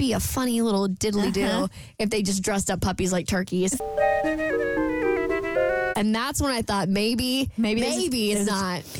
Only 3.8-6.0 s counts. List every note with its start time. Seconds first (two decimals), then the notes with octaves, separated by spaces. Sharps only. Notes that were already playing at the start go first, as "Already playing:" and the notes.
Already playing: A4 D5 G5
3.97 D5 D#5 G5
4.24 D#4 D#5
4.37 D#5
4.50 F#4 A#4 C#5
4.58 D5
4.63 C#5
4.77 D#4 C5
4.89 B4
5.02 F#4 G4 A#4
5.17 E4
5.29 E4 G4
5.42 E4
5.55 F4 C5 D#5
5.69 F#4